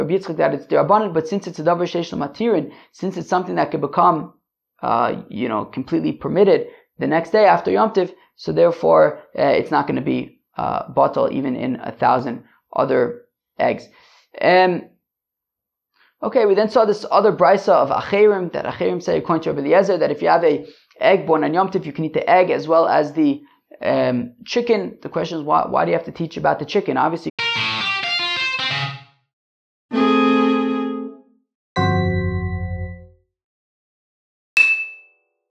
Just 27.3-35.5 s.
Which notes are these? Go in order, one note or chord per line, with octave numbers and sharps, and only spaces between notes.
A#4
A2
G4
F5
F4
C5
C4
C#3
A3 C4 G#4
G1 F2 F#4 C5 B6
E7